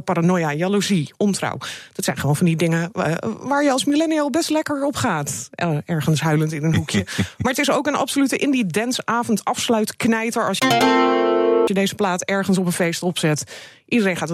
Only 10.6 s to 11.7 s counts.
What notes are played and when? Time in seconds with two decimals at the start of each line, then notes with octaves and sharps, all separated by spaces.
10.61 C4 F4
10.70 A#3
10.79 A3 C4 A#4
10.95 F4
11.11 F4
11.28 F4
11.45 A#4